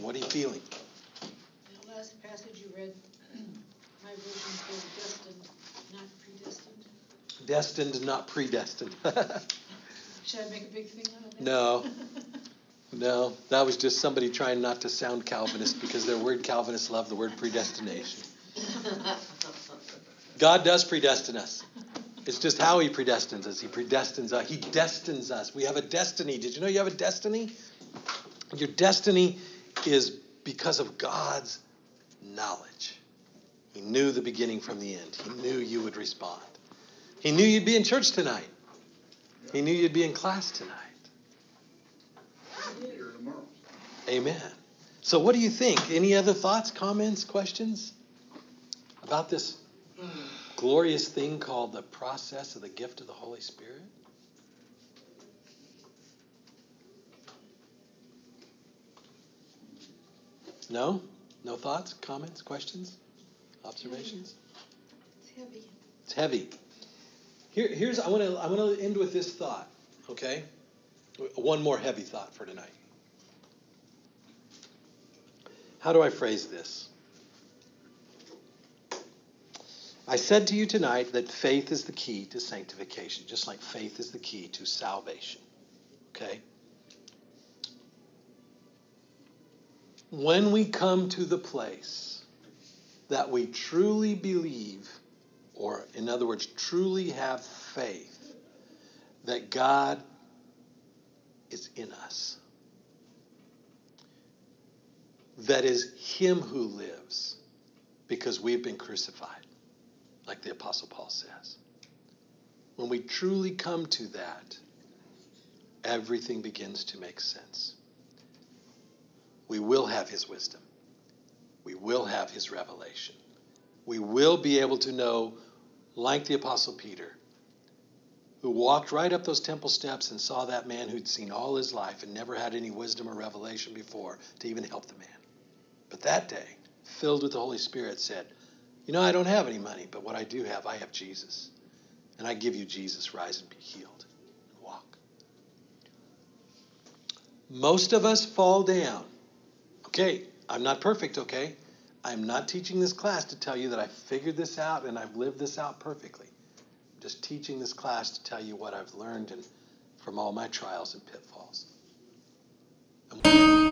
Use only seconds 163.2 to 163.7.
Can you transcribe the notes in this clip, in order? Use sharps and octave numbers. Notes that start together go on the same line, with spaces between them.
D#4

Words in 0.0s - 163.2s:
What are you feeling? The last passage you read, my version says destined, not predestined. Destined, not predestined. Should I make a big thing out of it? No. no, that was just somebody trying not to sound Calvinist because their word Calvinists love the word predestination. God does predestine us. It's just how He predestines us. He predestines us. He destines us. We have a destiny. Did you know you have a destiny? Your destiny is because of God's knowledge. He knew the beginning from the end. He knew you would respond. He knew you'd be in church tonight. He knew you'd be in class tonight. Amen. So, what do you think? Any other thoughts, comments, questions about this glorious thing called the process of the gift of the Holy Spirit? No? No thoughts, comments, questions, observations? It's heavy. It's heavy. Here, here's I want to I want to end with this thought. Okay, one more heavy thought for tonight. How do I phrase this? I said to you tonight that faith is the key to sanctification, just like faith is the key to salvation. Okay? When we come to the place that we truly believe, or in other words, truly have faith that God is in us, that is Him who lives because we've been crucified, like the Apostle Paul says. When we truly come to that, everything begins to make sense. We will have His wisdom, we will have His revelation, we will be able to know, like the Apostle Peter. Who walked right up those temple steps and saw that man who'd seen all his life and never had any wisdom or revelation before to even help the man. But that day, filled with the Holy Spirit, said, You know, I don't have any money, but what I do have, I have Jesus. And I give you Jesus. Rise and be healed and walk. Most of us fall down. Okay, I'm not perfect, okay? I'm not teaching this class to tell you that I figured this out and I've lived this out perfectly. I'm just teaching this class to tell you what I've learned and from all my trials and pitfalls and